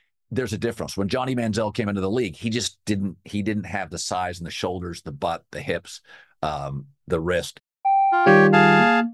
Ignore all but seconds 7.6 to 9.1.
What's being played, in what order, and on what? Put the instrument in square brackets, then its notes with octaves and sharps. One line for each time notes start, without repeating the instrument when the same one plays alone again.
[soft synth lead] G5
[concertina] F4
[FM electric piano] D#3 G3 F4 [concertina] G4 C#5
[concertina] G#4 F5 A5
[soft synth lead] A#3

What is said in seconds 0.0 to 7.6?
There's a difference. When Johnny Manziel came into the league, he just didn't he didn't have the size and the shoulders, the butt, the hips, um, the wrist.